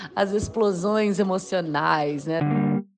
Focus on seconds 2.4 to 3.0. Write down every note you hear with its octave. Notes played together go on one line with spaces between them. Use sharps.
G2 D3 G3 A#3